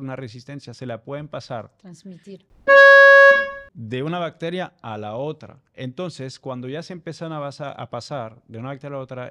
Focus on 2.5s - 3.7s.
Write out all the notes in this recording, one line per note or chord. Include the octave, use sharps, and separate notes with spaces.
C#5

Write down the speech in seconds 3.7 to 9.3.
de una bacteria a la otra. Entonces, cuando ya se empiezan a, basa- a pasar de una bacteria a la otra